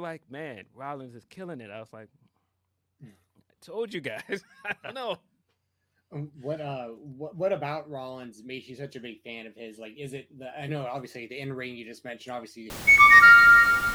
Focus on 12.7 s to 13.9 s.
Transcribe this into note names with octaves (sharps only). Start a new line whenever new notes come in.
C#7
D6
A#6
F6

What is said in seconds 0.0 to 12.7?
Like, man, Rollins is killing it. I was like, I told you guys. I don't know. Um, What uh what what about Rollins makes you such a big fan of his? Like is it the I know obviously the in ring you just mentioned obviously he